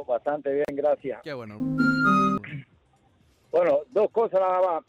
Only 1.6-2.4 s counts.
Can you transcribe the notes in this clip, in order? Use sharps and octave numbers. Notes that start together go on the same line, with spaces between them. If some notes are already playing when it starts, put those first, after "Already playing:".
Already playing: D#3 C4
C4 F6
G3 D#6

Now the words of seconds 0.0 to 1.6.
Bastante bien, gracias. Qué bueno.